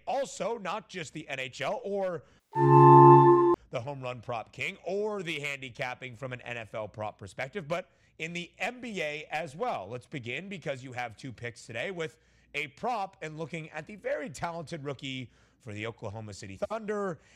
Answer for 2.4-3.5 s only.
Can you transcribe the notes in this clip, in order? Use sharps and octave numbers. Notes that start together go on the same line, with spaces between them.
C#3 F4 G#4 A5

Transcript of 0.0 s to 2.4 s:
Also, not just the NHL or